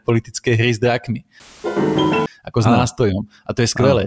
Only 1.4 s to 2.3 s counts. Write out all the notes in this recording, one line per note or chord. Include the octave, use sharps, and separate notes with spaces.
G#3 F4 B4
C2 G#2 C3 D#3 F#3 A3
F1 G#2 D#3 F#3 B5 G7
D#2 A3 B5 E7